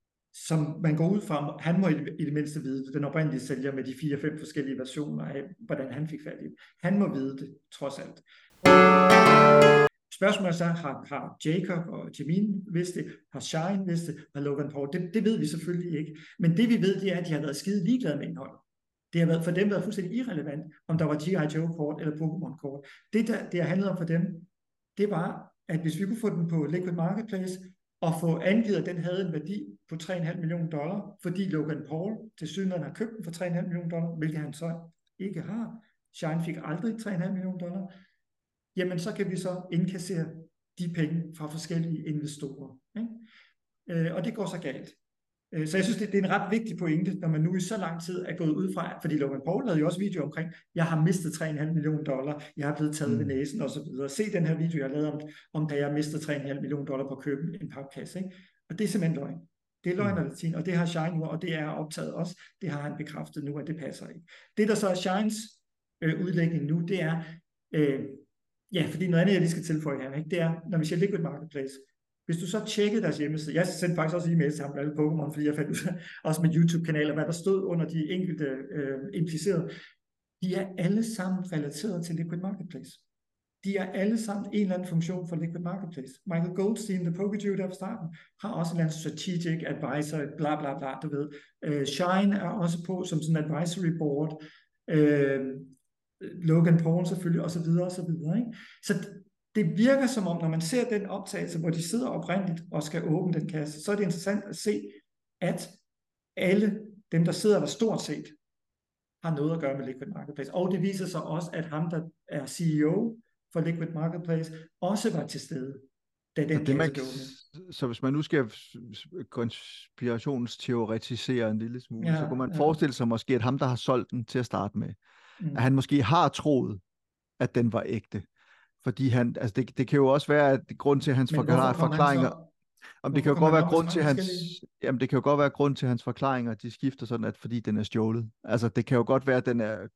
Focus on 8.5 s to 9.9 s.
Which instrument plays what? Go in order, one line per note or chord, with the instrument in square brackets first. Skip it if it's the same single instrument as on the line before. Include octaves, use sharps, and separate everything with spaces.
[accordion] F#3 [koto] D4 G#4 A4
[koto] A3 G4 A4
[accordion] D3 [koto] A3 F4
[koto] G#4